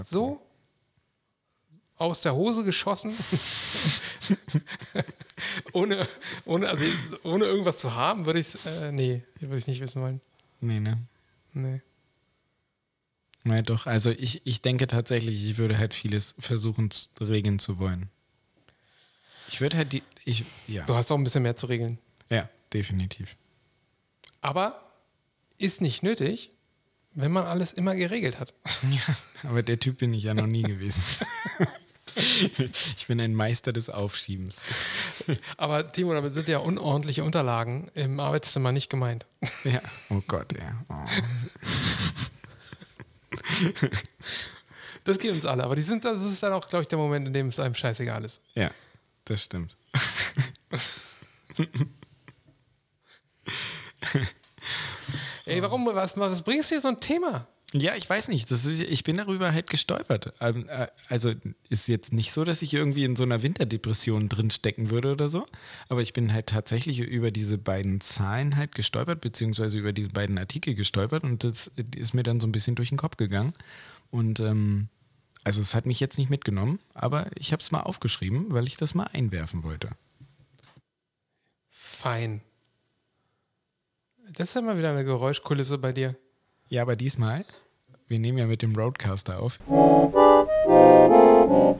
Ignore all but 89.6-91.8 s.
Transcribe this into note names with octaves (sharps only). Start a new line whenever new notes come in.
D3 E3 C#4
D4 G4 G#4 B4 D5
D#5
B2 F3 D#4 F4 G4
A3 A#3 C4 F4 G#4 A4
B2 F3 G3 C#4 D4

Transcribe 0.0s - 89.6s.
so aus der Hose geschossen, ohne, ohne, also ohne irgendwas zu haben, würde ich es, äh, nee, würde ich nicht wissen wollen. Nee, ne? Nee. Na doch, also ich, ich denke tatsächlich, ich würde halt vieles versuchen regeln zu wollen. Ich würde halt die, ich, ja, Du hast auch ein bisschen mehr zu regeln. ja, definitiv. Aber ist nicht nötig, wenn man alles immer geregelt hat. Ja, aber der Typ bin ich ja noch nie gewesen. ich bin ein Meister des Aufschiebens. Aber Timo, damit sind ja unordentliche Unterlagen im Arbeitszimmer nicht gemeint. Ja, oh Gott, ja. Oh. Das geht uns alle. Aber die sind, das ist dann auch, glaube ich, der Moment, in dem es einem scheißegal ist. Ja, das stimmt. Ey, warum, was, was bringst du hier so ein Thema? Ja, ich weiß nicht. Das ist, ich bin darüber halt gestolpert. Ähm, äh, Also ist jetzt nicht so, dass ich irgendwie in so einer Winterdepression drin stecken würde oder so. Aber ich bin halt tatsächlich über diese beiden Zahlen halt gestolpert, beziehungsweise über diese beiden Artikel gestolpert und das ist mir dann so ein bisschen durch den Kopf gegangen. Und ähm, also es hat mich jetzt nicht mitgenommen, aber ich habe es mal aufgeschrieben, weil ich das mal einwerfen wollte. Fein. Das ist ja mal wieder eine Geräuschkulisse bei dir. Ja, aber diesmal, wir nehmen ja mit dem Roadcaster auf.